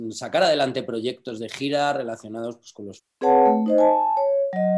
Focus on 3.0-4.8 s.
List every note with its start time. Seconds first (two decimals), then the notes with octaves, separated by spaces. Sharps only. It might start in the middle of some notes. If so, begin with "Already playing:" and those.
3.21 C4 G#4 B4 C#5 F#5 A5
3.46 A3
3.66 D#4 C5 D#5
3.78 G#5 A5
4.17 C#5
4.53 F#3 D#5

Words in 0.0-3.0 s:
sacar adelante proyectos de gira relacionados pues, con los